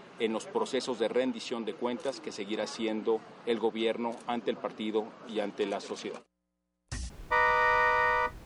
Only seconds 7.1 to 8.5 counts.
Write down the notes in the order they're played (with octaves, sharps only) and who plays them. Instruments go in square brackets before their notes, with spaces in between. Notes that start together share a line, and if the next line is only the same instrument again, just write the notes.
[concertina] B4 D#5 A#5 B5 D6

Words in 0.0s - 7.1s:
en los procesos de rendición de cuentas que seguirá siendo el gobierno ante el partido y ante la sociedad.